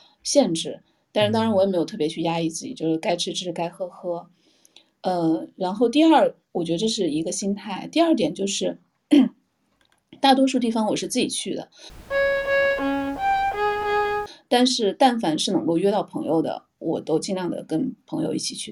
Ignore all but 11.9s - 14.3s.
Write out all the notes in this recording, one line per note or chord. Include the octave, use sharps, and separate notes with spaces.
C#5
C#5
C#4
G5
G#4
G#4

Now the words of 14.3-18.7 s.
但是但凡是能够约到朋友的，我都尽量的跟朋友一起去。